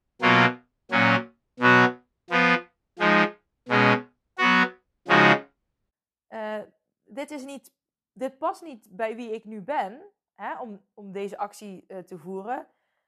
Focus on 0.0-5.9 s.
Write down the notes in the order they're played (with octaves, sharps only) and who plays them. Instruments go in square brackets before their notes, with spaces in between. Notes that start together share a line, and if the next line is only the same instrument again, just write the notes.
[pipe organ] B2 F#3 A#3 F4
A#2 F#3 C#4
B2 F#3 B3 F#4
F3 B3 F4
F3 G#3 D#4
B2 G#3 C#4
F#3 B3 F#4
C#3 F3 G#3 D#4 F#4